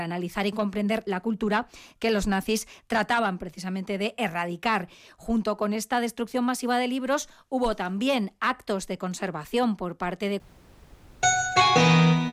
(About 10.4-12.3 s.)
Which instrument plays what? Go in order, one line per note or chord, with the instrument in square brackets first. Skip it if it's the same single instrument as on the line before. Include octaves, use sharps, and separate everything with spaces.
[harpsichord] F#5
[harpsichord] F#4 [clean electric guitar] F5 F#5 G#5
[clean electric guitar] E3 A#4 D#5 [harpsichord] B3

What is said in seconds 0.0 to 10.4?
analizar y comprender la cultura que los nazis trataban precisamente de erradicar. Junto con esta destrucción masiva de libros, hubo también actos de conservación por parte de